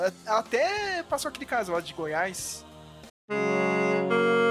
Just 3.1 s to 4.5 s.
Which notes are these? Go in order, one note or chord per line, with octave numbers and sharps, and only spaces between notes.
C#3 F#3 G#3
A#3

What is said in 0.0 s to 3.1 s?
Até passou aquele caso lá de Goiás.